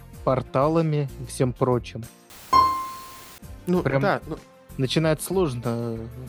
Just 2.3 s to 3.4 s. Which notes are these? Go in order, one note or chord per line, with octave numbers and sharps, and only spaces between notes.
C6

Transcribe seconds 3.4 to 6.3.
ну, прям да, ну... начинает сложно,